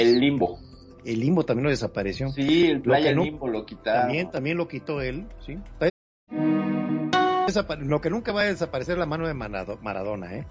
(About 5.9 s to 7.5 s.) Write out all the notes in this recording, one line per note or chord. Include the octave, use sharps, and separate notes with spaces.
D#3 G3 B3 D#4
F#4